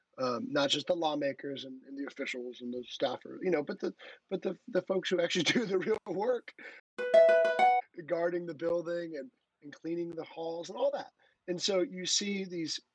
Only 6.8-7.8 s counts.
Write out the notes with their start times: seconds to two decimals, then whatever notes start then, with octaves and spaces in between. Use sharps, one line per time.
6.98 B4
7.14 E5
7.29 B4
7.45 B4
7.59 F#5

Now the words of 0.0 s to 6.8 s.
um, not just the lawmakers and, and, the officials and the staffers, you know, but the but the the folks who actually do the real work,